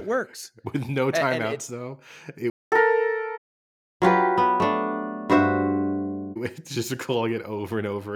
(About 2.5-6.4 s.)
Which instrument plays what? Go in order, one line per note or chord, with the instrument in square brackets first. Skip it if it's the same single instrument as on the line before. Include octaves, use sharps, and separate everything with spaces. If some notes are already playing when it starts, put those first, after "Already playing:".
[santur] A4 A#4
[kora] F#3 F4 G4 B4
B3
A3 D4
G2 F#4 C5 E5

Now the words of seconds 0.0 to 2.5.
it works. with no timeouts though, it